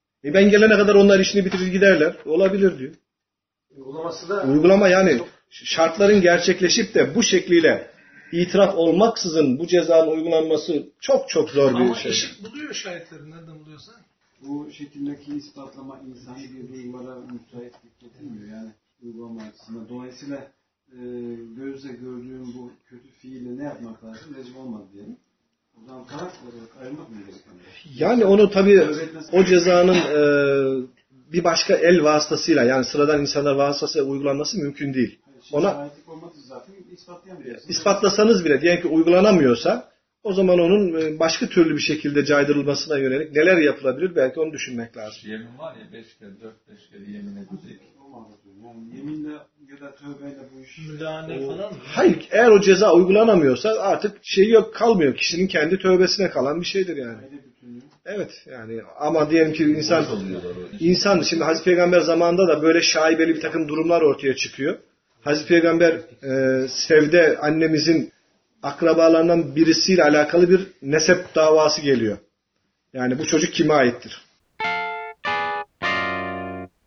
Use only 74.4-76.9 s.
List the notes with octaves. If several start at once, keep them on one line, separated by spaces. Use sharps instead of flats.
A4 F5
G#4 B4 D5
F#2 F4 D5 D#5 F5